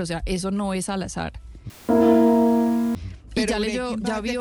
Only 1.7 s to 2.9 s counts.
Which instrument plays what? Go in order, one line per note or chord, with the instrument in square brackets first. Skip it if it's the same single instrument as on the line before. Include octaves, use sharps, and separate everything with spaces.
[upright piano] A#3 E4 A#4